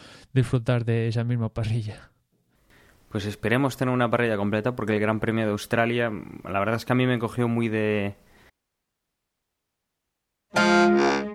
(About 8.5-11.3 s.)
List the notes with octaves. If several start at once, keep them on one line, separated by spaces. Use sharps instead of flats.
F3 G#3 F4 D#5 F5
C#2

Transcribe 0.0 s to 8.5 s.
disfrutar de esa misma parrilla. Pues esperemos tener una parrilla completa porque el Gran Premio de Australia, la verdad es que a mí me cogió muy de